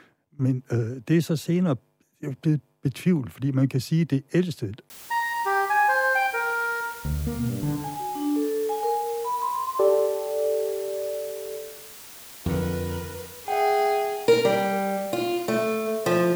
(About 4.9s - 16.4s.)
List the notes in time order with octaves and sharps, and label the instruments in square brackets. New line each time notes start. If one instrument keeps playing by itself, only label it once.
[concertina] A#5
G4
G#5
C5
G5
A#4
[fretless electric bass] D2
A#3
B2
G2
D3
[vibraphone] G#5
F#4
D4
A4
G#5
A#4
B5
C6
[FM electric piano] G4 A4 D5
[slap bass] F2 D3 [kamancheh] A#4 B4
[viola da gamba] G#4 [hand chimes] E5 F#5 G5
[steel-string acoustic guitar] A#4
G3
F4
A3
F3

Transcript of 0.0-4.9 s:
Men øh, det er så senere blevet betvivle, fordi man kan sige, at det ældste,